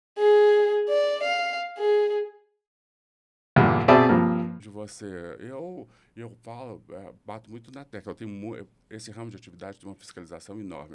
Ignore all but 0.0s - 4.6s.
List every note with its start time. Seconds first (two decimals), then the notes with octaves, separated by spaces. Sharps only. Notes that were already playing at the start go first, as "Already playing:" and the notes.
0.19 G#4
0.89 D5
1.23 F5
1.78 G#4
3.56 E2 G2 A#2 D3
3.88 B2 C4 G#4 D5 E5 A5
4.09 G2 F3 A#3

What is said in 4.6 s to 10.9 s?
de você. Eu, eu falo, é, bato muito na tecla. Eu tenho esse ramo de atividade tem uma fiscalização enorme.